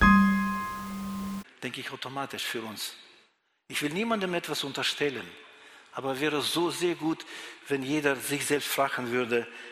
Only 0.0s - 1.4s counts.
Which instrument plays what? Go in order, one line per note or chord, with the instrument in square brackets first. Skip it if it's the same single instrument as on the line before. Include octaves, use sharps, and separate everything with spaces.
[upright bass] G3 [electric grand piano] C6 D#6 G#6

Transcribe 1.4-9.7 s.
denke ich, automatisch für uns. Ich will niemandem etwas unterstellen, aber wäre so sehr gut, wenn jeder sich selbst fragen würde,